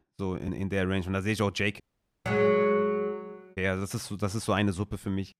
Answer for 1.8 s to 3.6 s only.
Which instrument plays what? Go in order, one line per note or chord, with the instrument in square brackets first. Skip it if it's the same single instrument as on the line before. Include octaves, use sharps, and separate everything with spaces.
[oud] F#3 G#3